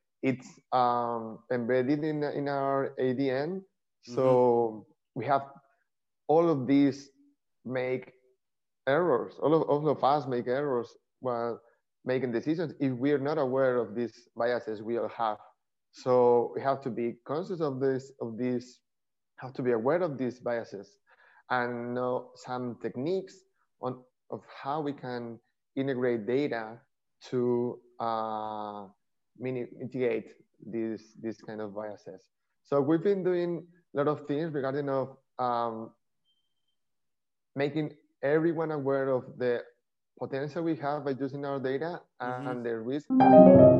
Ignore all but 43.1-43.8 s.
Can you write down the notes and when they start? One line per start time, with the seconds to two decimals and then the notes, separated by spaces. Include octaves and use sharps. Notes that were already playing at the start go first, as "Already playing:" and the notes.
Already playing: C4
43.20 C3 G5
43.33 F3 D#5
43.46 C#5
43.54 C2 D#5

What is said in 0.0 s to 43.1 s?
it's um, embedded in in our ADN. So mm-hmm. we have all of these make errors. All of, all of us make errors while making decisions if we are not aware of these biases we all have. So we have to be conscious of this, of this, have to be aware of these biases and know some techniques on of how we can integrate data to uh, mitigate these these kind of biases. So we've been doing a lot of things regarding of um, making everyone aware of the potential we have by using our data mm-hmm. and the risk